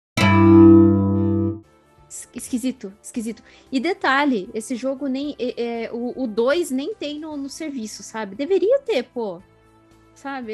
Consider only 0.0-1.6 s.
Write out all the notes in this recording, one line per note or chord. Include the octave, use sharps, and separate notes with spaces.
G2 E4